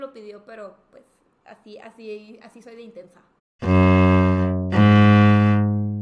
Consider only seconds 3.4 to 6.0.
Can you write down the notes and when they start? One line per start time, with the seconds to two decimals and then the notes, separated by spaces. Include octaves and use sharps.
3.65 F#2
4.74 G#2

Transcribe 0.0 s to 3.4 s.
lo pidió, pero pues así, así, así soy de intensa.